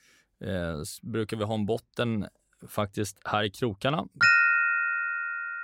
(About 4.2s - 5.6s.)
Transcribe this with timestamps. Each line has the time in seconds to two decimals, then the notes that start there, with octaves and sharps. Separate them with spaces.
4.21 F6 F#6 A#6 D#7 E7